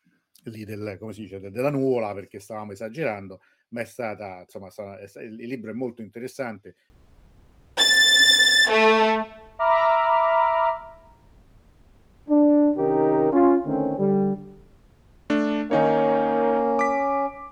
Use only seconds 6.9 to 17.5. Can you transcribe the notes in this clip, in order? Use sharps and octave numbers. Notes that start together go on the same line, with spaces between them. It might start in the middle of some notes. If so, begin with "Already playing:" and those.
A6
A3
E5 A#5 B5 D6 F6
D4
C3 D#3 C#4 D#4 G4 A#4
C#4 F4
D3 D#3 A3 C4 C#4
D3 G3
A3 D4
D#3 A#3 C#4 D#4 C#5
D6 B6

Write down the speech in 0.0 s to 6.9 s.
lì del, come si dice, della nuvola perché stavamo esagerando, ma è stata, insomma, stata, è, il libro è molto interessante.